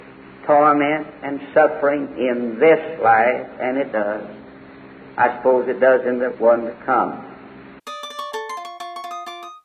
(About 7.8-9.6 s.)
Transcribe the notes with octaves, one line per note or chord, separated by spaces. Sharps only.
D5 D#6
D6
D5
C#6
A4 C#6
C6
F4
C#6
F4 C#6
C#6
F4
D#6
F4 D6
D#6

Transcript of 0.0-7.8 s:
torment and suffering in this life, and it does, I suppose it does in the one to come.